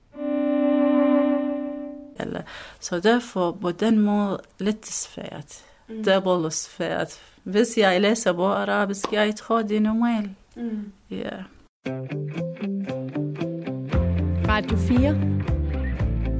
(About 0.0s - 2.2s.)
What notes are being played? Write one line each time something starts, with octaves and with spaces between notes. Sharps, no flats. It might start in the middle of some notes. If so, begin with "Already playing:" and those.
C4 D4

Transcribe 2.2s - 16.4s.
Eller. Så derfor på den måde lidt svært. Mm. double svært. Hvis jeg læser på arabisk, jeg tror det er normalt. Mm. Yeah. Radio 4.